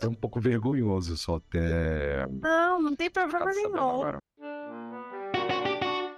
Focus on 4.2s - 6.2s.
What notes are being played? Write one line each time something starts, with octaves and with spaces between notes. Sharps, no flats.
D4
A#2
B3
G3
A#2 F#4
F#4
D4
G4
D4 F#4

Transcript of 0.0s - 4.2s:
Foi um pouco vergonhoso só ter. Não, não tem problema nenhum.